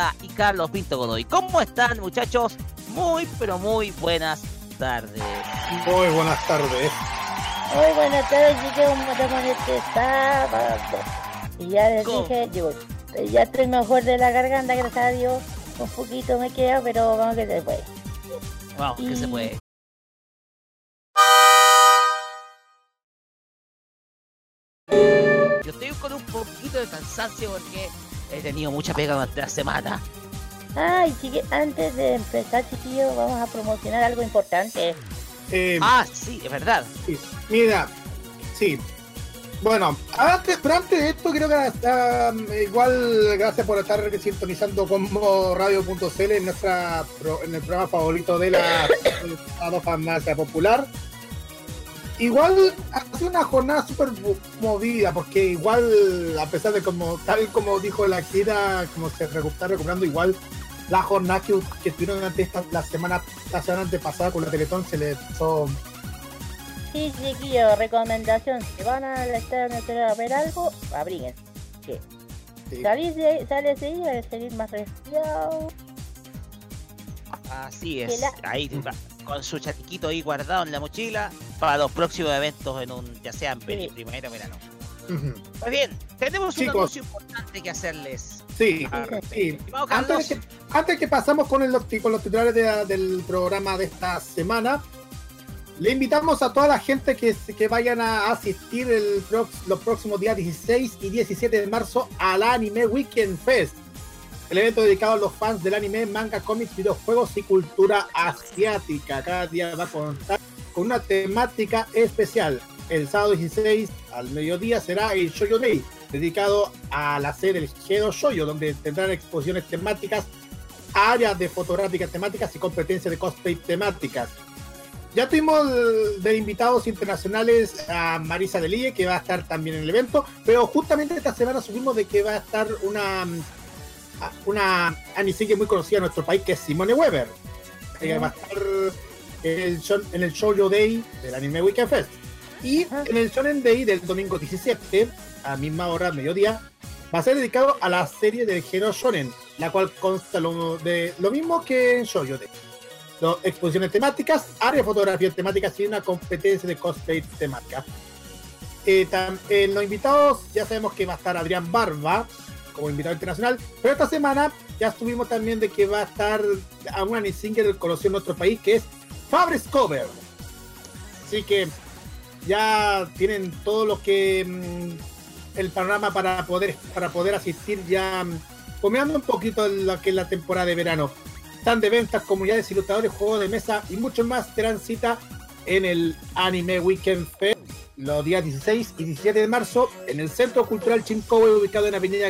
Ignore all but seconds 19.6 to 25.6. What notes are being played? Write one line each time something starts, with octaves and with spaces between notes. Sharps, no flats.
B4 D#5 G5
D#2 C#3 G#3 D5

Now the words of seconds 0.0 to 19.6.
y Carlos Pinto Godoy. ¿Cómo están muchachos? Muy pero muy buenas tardes. Muy buenas tardes. Muy buenas tardes, chicos. ¿Cómo estamos este sábado? Y ya les ¿Cómo? dije, yo ya estoy mejor de la garganta, gracias a Dios. Un poquito me queda, pero vamos que se puede. Vamos, que se Y- puede.